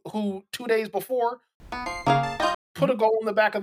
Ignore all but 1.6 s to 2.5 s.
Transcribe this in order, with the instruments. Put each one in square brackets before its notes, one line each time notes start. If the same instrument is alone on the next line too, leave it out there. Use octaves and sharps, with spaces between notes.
[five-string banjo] B3
[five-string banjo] F3 [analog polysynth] C7
[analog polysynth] C#3 [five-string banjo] A#3 G#4 F5
[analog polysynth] A5
[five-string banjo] G3 F4 [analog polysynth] D#5 G6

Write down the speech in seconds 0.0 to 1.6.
who two days before